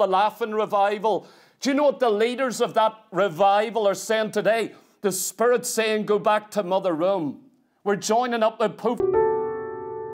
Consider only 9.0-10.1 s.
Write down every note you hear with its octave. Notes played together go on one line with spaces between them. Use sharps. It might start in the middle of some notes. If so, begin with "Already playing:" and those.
Already playing: F#4 G4
A4